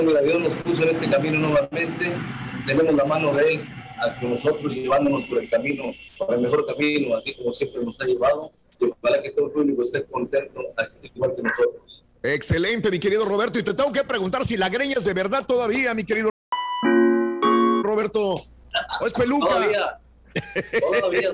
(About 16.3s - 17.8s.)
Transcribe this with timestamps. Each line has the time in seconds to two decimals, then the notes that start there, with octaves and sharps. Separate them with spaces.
16.52 B5
16.83 A#3 C#4 F4
17.42 A#3 C#4 F4 G#4 C#6